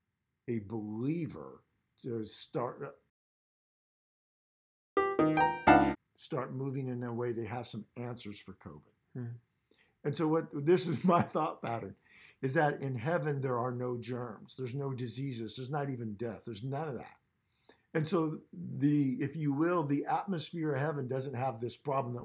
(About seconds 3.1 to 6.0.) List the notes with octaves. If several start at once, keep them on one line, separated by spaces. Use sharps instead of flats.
G4
D#3
G5 A#5
C#2 D4 D#4 F5 F#5 A5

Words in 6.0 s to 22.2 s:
start moving in a way to have some answers for COVID. Hmm. And so, what this is my thought pattern is that in heaven there are no germs, there's no diseases, there's not even death, there's none of that. And so, the if you will, the atmosphere of heaven doesn't have this problem that